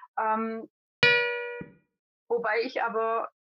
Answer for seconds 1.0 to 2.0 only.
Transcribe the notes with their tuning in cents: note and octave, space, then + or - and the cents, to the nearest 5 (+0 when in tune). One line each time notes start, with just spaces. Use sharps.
B4 -45 D5 -35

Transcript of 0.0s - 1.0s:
Ähm,